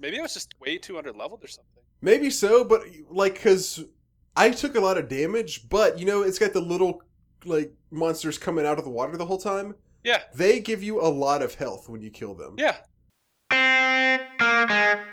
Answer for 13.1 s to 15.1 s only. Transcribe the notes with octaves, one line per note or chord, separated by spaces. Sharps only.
C4
A#3
G#3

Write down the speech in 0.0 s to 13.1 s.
Maybe I was just way too under leveled or something. Maybe so, but like because I took a lot of damage, but you know it's got the little like monsters coming out of the water the whole time. Yeah, They give you a lot of health when you kill them. yeah.